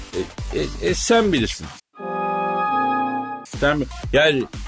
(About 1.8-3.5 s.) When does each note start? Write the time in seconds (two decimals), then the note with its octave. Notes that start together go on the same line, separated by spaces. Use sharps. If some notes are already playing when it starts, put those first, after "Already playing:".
2.00 F3 G3 B3 G#5 D#6
2.68 A#2 D3 C4